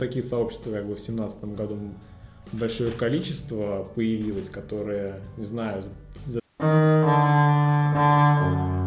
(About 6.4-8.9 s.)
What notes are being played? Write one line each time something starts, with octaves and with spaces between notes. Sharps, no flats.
D#3
D3
D3
F#2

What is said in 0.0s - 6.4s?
такие сообщества как бы в 2017 году большое количество появилось, которые, не знаю, за- за